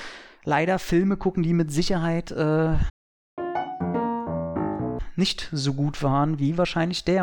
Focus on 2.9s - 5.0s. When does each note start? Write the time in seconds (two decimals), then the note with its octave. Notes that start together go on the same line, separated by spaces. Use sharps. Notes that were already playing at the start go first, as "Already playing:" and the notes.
3.38 F4
3.55 F#5
3.80 F2
3.94 A#3
4.27 E2
4.56 G#1
4.79 B1